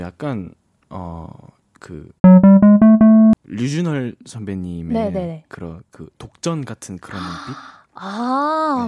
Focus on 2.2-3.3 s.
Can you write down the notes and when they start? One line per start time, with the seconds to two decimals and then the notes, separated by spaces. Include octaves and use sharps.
2.24 F#3
2.43 G3
2.62 G#3
2.82 A3
3.01 A3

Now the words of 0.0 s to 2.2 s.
약간 어그